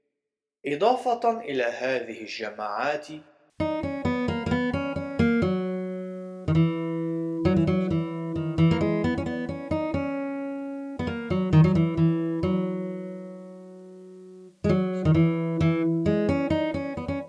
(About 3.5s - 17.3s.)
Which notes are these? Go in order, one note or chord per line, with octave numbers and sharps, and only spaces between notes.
D#4
C#4
B3
A#3
A#3
B3
C#4
C#4
A#3
F#3
D#3
E3
F#3
E3
F#3
E3
D#3
E3
A#3
G#3
B3
C#4
B3
C#4
D#4
C#4
B3
A#3
F#3
D#3
F#3
E3
E3
F#3
G#3
F#3
D#3
E3
E3
G#3
C#4
D#4
C#4
B3
C#4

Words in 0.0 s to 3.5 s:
إضافة إلى هذه الجماعات